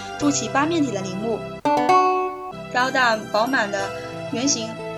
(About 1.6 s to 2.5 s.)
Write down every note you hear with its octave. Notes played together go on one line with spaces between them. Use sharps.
D4
B3
F#4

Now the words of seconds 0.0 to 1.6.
筑起八面体的陵墓，